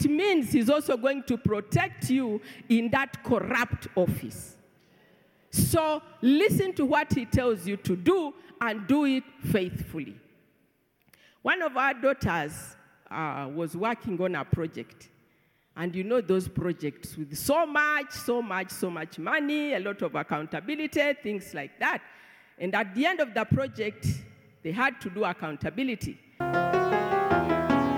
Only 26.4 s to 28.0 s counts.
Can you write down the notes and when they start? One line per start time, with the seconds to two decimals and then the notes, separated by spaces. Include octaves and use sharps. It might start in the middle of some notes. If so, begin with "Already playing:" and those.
Already playing: C#2 C3 F4
26.53 F3 F4
26.73 F#4
26.92 G#3 G#4
27.11 G4
27.30 E2 F4
27.49 E4
27.69 B2 C#4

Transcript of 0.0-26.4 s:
means he's also going to protect you in that corrupt office. So listen to what he tells you to do and do it faithfully. One of our daughters uh, was working on a project. And you know those projects with so much, so much, so much money, a lot of accountability, things like that. And at the end of the project, they had to do accountability.